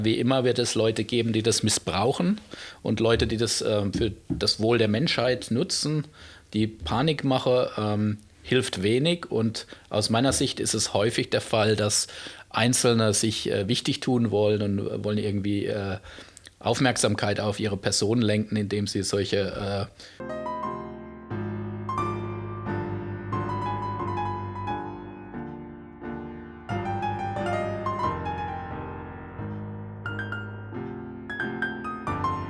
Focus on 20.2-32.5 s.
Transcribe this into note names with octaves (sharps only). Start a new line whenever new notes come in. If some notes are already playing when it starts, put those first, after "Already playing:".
Already playing: D2 C3 F3 C5
D#5
B5
D2 C3 F3 C6
G#1 G#2 F3
C6
G#1 G#2 F3 D6
G#1 G2 D3 F3
G#1 G2 D3 F3 C6
B5
B5
G#5
B5
G1 G2 D3 F3 C6
B5
G#5
B5
B5
G1 G2 D3 F3 G#5
D#2 D3 F3
D#2 D3 F3
G#1 G2 F3 F5
G5
G#5
G5
G#1 G2 F3 D5
F5
D#5
C6
B5
F1 F2 D#3 C6
G#5
G#5
G5
F1 F2 D#3
G#1 G#2 D#3
G#1 G#2 D#3 F6
G6
F6
D2 C3 F3
G#6
D2 C3 F3 G6
G6
D#6
G1 F2 D3 D6
C6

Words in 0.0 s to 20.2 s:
Wie immer wird es Leute geben, die das missbrauchen und Leute, die das ähm, für das Wohl der Menschheit nutzen. Die Panikmache ähm, hilft wenig und aus meiner Sicht ist es häufig der Fall, dass Einzelne sich äh, wichtig tun wollen und wollen irgendwie äh, Aufmerksamkeit auf ihre Person lenken, indem sie solche äh,